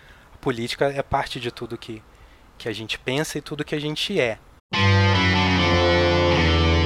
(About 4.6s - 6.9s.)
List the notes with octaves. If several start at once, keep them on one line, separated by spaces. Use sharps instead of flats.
G2 F3
F#2 E3
D3
C#3
F2 D3
C#3
E2 D3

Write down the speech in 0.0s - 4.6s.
a política é parte de tudo que, que a gente pensa e tudo que a gente é.